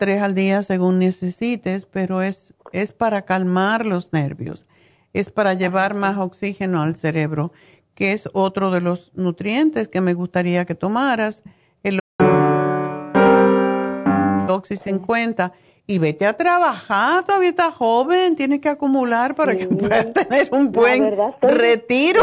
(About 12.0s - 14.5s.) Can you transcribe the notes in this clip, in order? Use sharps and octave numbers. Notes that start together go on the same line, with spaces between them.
D3 F#3
G3 C4 A#4
G2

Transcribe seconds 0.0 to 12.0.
tres al día según necesites, pero es, es para calmar los nervios, es para llevar más oxígeno al cerebro que es otro de los nutrientes que me gustaría que tomaras, el